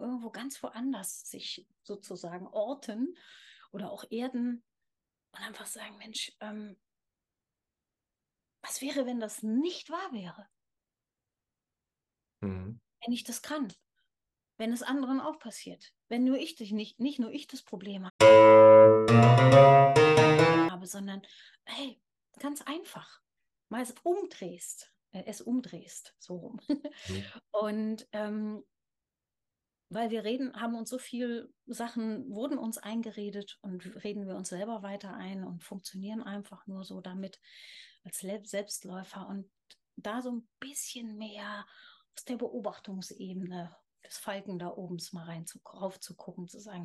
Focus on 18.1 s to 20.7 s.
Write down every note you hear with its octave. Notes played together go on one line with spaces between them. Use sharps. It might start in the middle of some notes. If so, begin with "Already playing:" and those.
A2
A#2
B2
C3
C#3
D#3
D#3
E3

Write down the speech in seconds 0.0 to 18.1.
irgendwo ganz woanders sich sozusagen orten oder auch erden und einfach sagen, Mensch, ähm, was wäre, wenn das nicht wahr wäre? Mhm. Wenn ich das kann, wenn es anderen auch passiert, wenn nur ich dich nicht, nicht nur ich das Problem